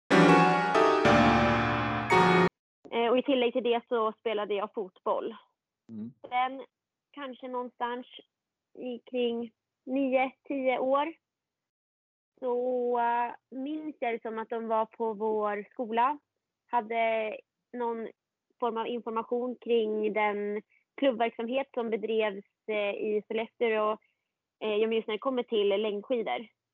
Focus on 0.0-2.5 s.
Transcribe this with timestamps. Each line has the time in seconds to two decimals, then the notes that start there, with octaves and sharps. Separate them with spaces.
0.10 E3 F3 G3 C#4 D4 F#4
0.28 A#4 F#5 G#5 C#6 E7
0.75 D#4 F#4 G4 A4 E5 D#6
1.04 G#1 D2 A#2 D5 F5 G5
2.10 G1 F3 F#4 G#4 A#5 C#7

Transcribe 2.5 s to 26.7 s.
Eh, och i tillägg till det så spelade jag fotboll. Mm. Sen kanske någonstans i kring 9-10 år så eh, minns jag det som att de var på vår skola. Hade någon form av information kring den klubbverksamhet som bedrevs eh, i Sollefteå och eh, just när det kommer till längdskidor.